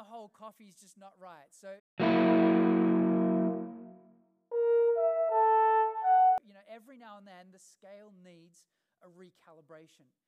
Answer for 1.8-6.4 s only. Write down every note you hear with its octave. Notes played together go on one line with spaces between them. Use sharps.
F#3 A#3 E4
A#4
E5
A4
F#5